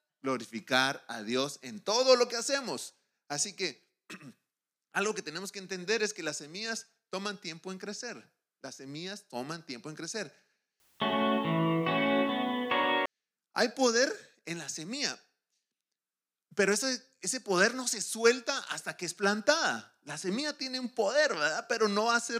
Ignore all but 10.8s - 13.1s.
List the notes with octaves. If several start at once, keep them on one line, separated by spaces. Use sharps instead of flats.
A3 C#4 F#4
E3
A3 C#4 F#4
B3
D4 F#4 A#4 C#5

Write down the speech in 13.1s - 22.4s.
Hay poder en la semilla, pero ese, ese poder no se suelta hasta que es plantada. La semilla tiene un poder, ¿verdad? Pero no va, a